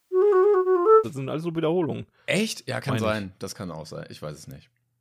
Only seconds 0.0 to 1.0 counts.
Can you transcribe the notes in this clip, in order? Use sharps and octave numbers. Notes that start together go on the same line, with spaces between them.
F#4
G#4
F#4
G#4
F#4
F#4
F4
A4